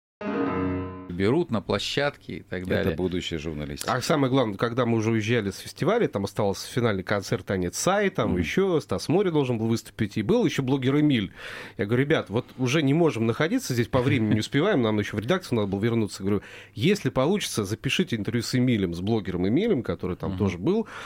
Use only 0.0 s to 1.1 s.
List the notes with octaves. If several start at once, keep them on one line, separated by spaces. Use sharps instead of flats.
G#3
C#3
D#3
B2
F#2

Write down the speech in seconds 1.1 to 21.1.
берут на площадке и так далее. Это будущие журналисты. А самое главное, когда мы уже уезжали с фестиваля, там остался финальный концерт Танец Сай, там mm. еще Стас Море должен был выступить, и был еще блогер Эмиль. Я говорю, ребят, вот уже не можем находиться здесь по времени, не успеваем, нам еще в редакцию надо было вернуться. говорю, если получится, запишите интервью с Эмилем, с блогером Питером Эмилем, который там угу. тоже был,